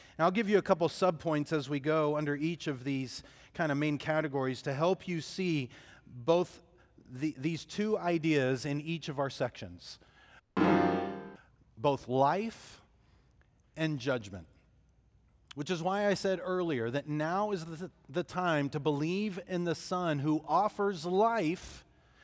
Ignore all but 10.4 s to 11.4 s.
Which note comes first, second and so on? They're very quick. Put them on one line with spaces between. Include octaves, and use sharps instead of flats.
F#2 D#3 F3 G3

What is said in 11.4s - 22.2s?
both life and judgment. Which is why I said earlier that now is the, the time to believe in the Son who offers life